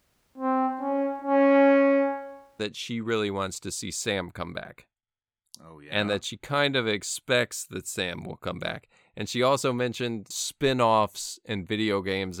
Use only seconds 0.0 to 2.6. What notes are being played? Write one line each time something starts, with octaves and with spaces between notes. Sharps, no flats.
C4
C#4
C#4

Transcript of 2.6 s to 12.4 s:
that she really wants to see Sam come back. Oh yeah. and that she kind of expects that Sam will come back. And she also mentioned spin-offs and video games